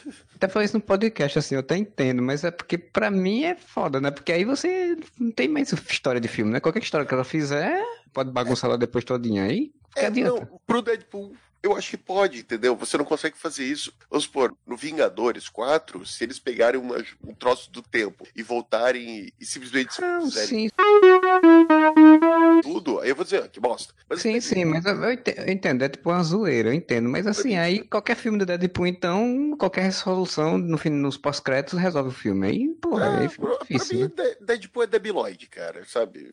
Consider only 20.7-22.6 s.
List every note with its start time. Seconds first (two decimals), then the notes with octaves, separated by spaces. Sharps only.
20.78 F#4
20.83 G#4
21.02 F#4
21.23 F#4
21.43 E4
21.70 D#4
21.96 D#4
22.22 E4